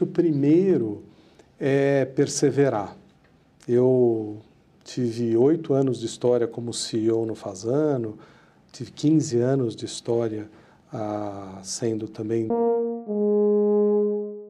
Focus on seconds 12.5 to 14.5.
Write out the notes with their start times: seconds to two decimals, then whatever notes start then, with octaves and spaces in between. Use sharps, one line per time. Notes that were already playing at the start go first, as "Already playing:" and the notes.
Already playing: A#3
13.08 G#3